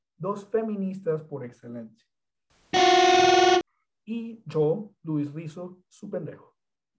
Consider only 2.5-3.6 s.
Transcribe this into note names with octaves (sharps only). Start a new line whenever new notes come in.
F4 F#4